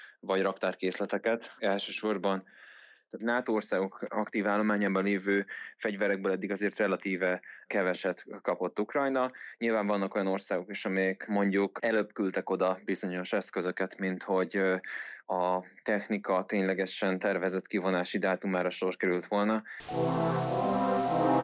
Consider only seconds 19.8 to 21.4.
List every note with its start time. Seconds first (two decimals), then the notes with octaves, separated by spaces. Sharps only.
19.89 C3 E3 A3 F#5
20.17 E5
20.36 F#5
20.47 B2 G3 C4 F5
20.76 F5
20.96 F5
21.05 C3 E3 A3 C4 D#4 F#5
21.28 G#5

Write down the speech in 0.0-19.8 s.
vagy raktárkészleteket. Elsősorban tehát NATO országok aktív állományában lévő fegyverekből eddig azért relatíve keveset kapott Ukrajna. Nyilván vannak olyan országok is, amelyek mondjuk előbb küldtek oda bizonyos eszközöket, mint hogy a technika ténylegesen tervezett kivonási dátumára sor került volna.